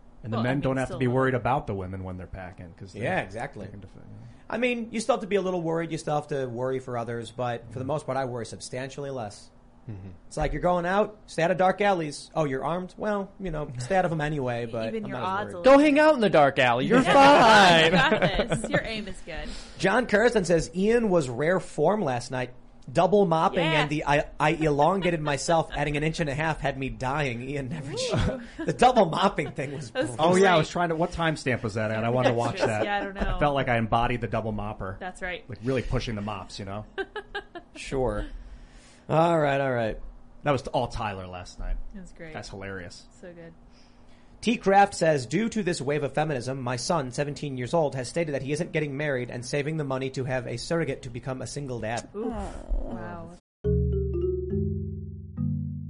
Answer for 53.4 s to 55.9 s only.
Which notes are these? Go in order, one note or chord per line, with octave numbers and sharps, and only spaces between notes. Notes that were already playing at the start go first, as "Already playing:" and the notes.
D2 C3 F3 G#4
G4
F4
F#4
F#2 D#3 G#3 G4
F#2 D3 G3 A#3